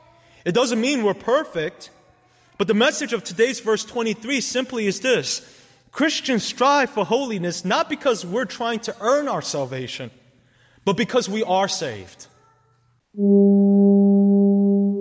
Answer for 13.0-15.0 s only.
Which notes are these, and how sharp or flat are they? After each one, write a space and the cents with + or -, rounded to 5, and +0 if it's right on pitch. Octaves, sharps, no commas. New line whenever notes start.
G3 +30